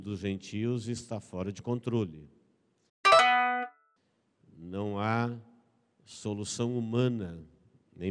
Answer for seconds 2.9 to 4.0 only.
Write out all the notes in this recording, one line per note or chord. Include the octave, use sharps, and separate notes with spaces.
G4
E5
B3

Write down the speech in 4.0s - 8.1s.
Não há solução humana, nem